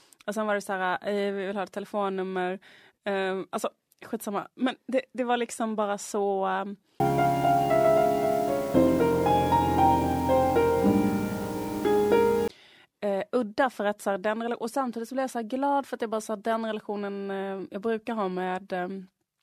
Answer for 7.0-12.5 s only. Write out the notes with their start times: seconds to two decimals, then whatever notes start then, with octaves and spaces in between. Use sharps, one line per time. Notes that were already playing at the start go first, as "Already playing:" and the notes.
Already playing: C#2 C#3 F3 F5 G5
7.18 F5
7.44 F5
7.70 E5
7.84 E5
7.96 F5
8.23 E5
8.48 C#5
8.74 F1 F2 C3 E3 C5
9.00 A#4
9.26 G#5
9.52 A#5
9.78 G5
10.29 C5
10.56 A#4
10.81 A#1 G#2 G3
11.85 G#4
12.12 A#4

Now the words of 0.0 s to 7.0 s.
Och sen var det så här, eh, vi vill ha ett telefonnummer. Eh, alltså skitsamma. Men det, det var liksom bara så